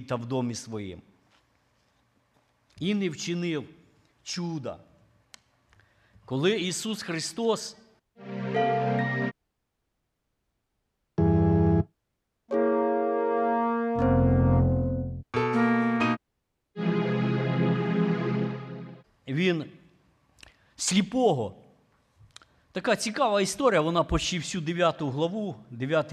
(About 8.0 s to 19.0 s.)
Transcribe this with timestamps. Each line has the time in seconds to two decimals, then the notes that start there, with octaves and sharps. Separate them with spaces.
8.14 C3 G3 A#3
8.55 A4 F5
8.99 A#6
11.18 E2 G2 E3 G#4
12.51 A#3 E4 G#4 C#5
13.99 F1 B3 C4 C5
15.34 B2 A4
15.53 A#3
16.00 B2 D#4 D#7
16.74 C3 E3 F3 G#3 G#4